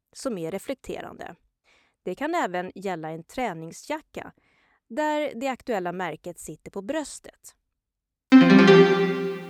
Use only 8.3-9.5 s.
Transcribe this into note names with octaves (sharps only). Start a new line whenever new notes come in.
C4
F3
G3
F3
G4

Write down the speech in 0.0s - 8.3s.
som är reflekterande. Det kan även gälla en träningsjacka där det aktuella märket sitter på bröstet.